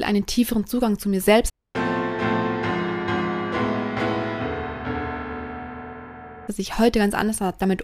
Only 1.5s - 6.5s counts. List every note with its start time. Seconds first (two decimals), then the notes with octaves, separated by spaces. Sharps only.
1.75 B1 A2 F3 A3 C4
2.19 B1 A2 F3 A3 C4
2.63 G#1 G#2 F3 G#3
3.08 G#1 G#2 F3 G#3
3.52 B1 A2 G#3 B3 E4
3.96 B1 A2 G#3 B3 E4
4.40 E1 D2 D3
4.85 E1 D2 D3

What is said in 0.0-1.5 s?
einen tieferen Zugang zu mir selbst,